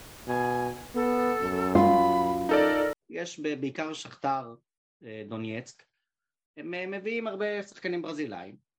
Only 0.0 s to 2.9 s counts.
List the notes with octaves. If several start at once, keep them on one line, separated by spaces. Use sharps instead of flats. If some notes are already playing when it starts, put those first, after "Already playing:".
B2 G#5
B3 A4
F#2
F4 B5
D#4 A4 A#4 D5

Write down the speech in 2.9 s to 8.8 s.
יש בעיקר שכתר אה, דונייצק, הם מביאים הרבה שחקנים ברזילאים,